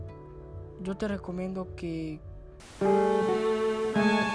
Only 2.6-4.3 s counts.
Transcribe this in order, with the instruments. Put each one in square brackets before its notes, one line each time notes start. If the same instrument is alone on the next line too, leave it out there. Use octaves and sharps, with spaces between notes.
[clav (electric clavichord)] G3 G#4 [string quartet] A3
[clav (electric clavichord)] F#4
[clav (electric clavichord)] G#3 A3 D#5 [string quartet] G#5 A5 C#6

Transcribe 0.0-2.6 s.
Yo te recomiendo que